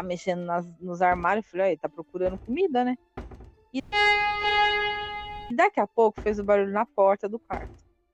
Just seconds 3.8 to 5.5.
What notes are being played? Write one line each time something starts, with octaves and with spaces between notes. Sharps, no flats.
G#4
G#4